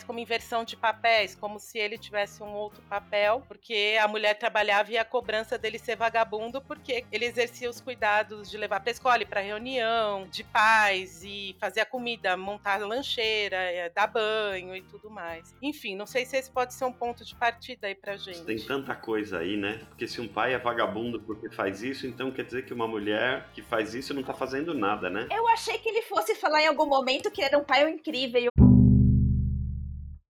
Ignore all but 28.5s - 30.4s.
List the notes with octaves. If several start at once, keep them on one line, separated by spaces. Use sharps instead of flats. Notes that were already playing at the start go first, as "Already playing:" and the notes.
D1 B2 G3 B3